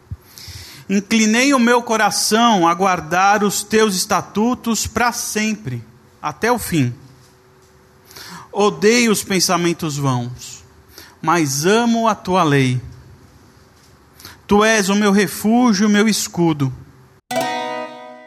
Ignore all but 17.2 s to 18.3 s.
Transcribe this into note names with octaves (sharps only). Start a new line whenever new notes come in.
B3 D#4 E4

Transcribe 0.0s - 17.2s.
Inclinei o meu coração a guardar os teus estatutos para sempre, até o fim. Odeio os pensamentos vãos, mas amo a tua lei. Tu és o meu refúgio, o meu escudo.